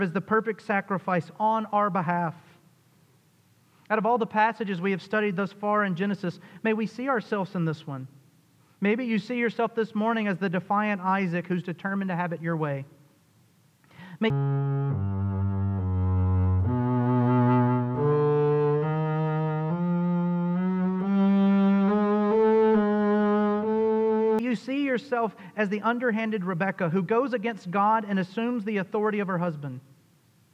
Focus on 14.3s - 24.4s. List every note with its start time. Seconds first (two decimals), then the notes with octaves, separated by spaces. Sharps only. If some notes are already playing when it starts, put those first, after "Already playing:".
Already playing: C#3
14.92 G2
15.79 F#2
16.65 B2
17.96 D3
18.83 D#3
19.70 F3
20.57 F#3
21.01 G3
21.88 G#3
22.30 A3
22.74 G#3
23.62 A3